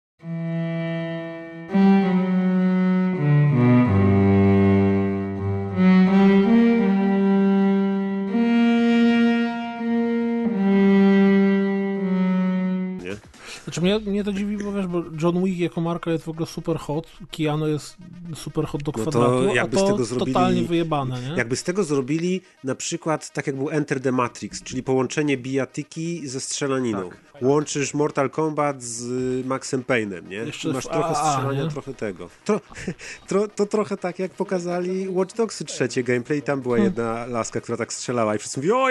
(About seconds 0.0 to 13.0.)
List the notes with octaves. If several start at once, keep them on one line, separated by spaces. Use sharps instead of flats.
E3
G3
F#3
D3
B2
G2
G2
F#3
G3
A#3
G3
A#3
A#3
G3
F#3